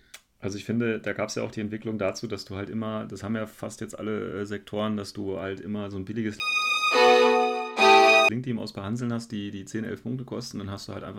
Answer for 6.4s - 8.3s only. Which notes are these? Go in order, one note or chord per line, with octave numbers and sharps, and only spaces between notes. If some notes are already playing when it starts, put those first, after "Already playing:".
Already playing: D#6
B3 F#4 A4
A3 E4 G4 D#6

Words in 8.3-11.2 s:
Link-Team aus Behandeln hast, die, die 10, 11 Punkte kosten, dann hast du halt einfach